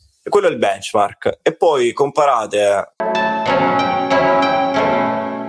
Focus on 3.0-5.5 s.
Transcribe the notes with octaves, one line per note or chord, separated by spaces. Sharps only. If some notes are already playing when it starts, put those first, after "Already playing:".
Already playing: F#3 A3 E4
A5
B2 F#3 C#4
G5
F#3 C#4 E4
G5
B2 A3 C#4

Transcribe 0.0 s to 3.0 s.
E quello è il benchmark. E poi comparate